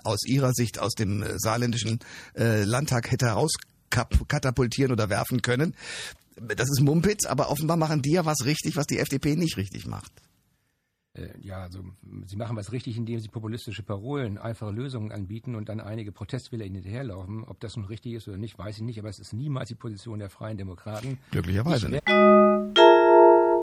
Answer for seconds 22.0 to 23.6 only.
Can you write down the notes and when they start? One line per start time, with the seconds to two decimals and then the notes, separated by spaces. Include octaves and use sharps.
22.07 G#3 F#4 D#5 D#6
22.76 F4 G#4 A#4 E5 A5 A#5